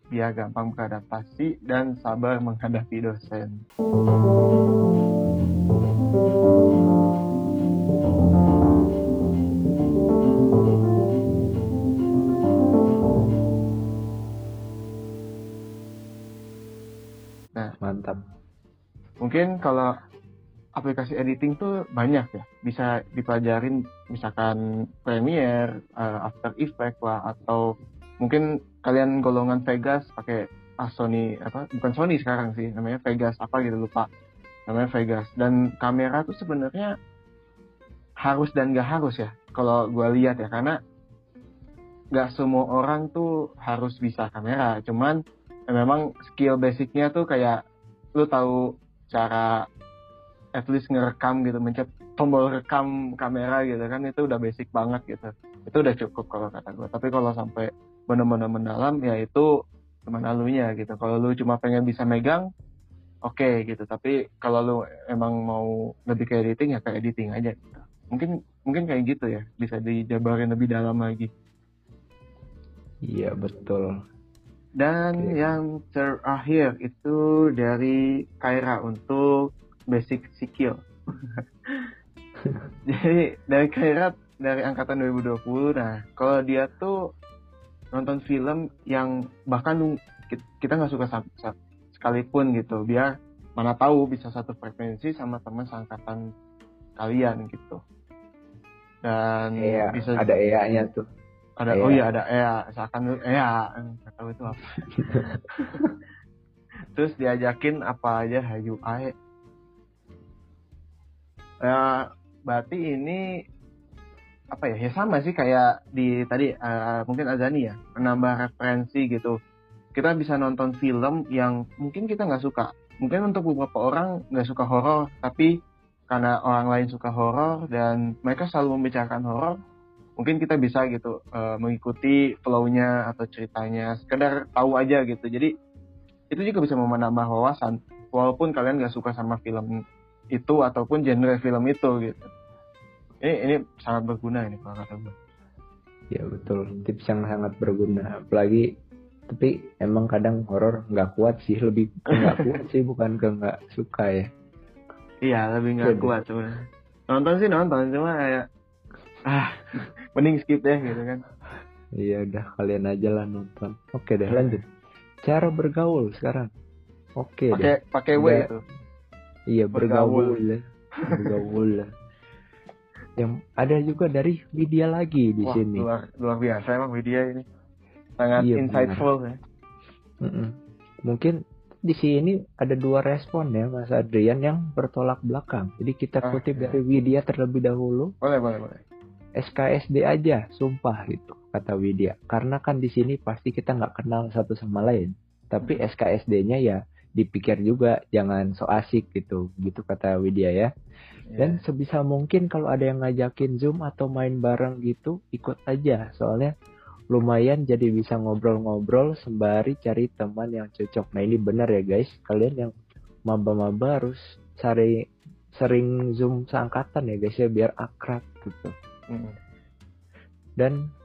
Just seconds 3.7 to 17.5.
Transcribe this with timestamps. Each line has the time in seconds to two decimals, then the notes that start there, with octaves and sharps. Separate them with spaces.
3.79 A3
3.93 A2
4.07 A2
4.23 G3
4.37 A3
4.52 A3
4.67 A3
4.81 F3
4.95 D4
5.11 D4
5.25 F1
5.40 F1
5.54 F3
5.70 A2
5.83 A2
5.98 C4
6.13 G3
6.28 G3
6.43 G2
6.57 A3
6.72 F3
6.86 F3
7.01 F4
7.15 F4
7.31 C3
7.45 G2
7.60 F3
7.74 G2
7.89 D3
8.04 F1
8.18 F2
8.33 F3
8.47 D2
8.62 D2
8.77 G3
8.91 D4
9.06 C3
9.20 F2
9.36 C4
9.51 F2
9.65 D3
9.79 D2
9.94 G3
10.09 A3
10.23 C3
10.37 C3
10.52 A2
10.67 A2
10.83 F4
10.97 G3
11.12 C3
11.26 F1
11.41 A2
11.56 A3
11.70 C4
11.84 C3
11.99 F4
12.14 C3
12.28 F4
12.43 G2
12.58 C4
12.73 A3
12.87 C3
13.02 C2
13.16 A2
13.31 D4
13.45 A3